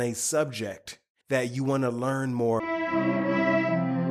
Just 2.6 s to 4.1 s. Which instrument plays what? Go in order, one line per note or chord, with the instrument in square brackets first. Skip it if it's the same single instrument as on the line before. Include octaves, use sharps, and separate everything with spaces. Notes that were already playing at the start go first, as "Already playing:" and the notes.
Already playing: [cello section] E4 E5
C3 G3 C#4
E4 E5
C3 F3 C4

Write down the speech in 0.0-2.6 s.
a subject? That you want to learn more